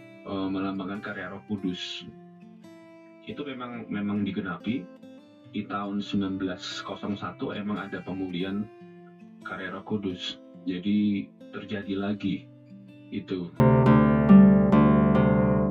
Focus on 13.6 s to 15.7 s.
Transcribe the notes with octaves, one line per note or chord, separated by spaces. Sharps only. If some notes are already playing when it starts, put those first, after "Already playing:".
Already playing: D2 C3
D2
G3
D2
C3